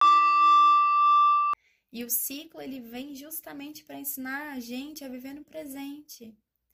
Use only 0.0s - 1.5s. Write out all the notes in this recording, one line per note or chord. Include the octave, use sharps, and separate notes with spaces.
D6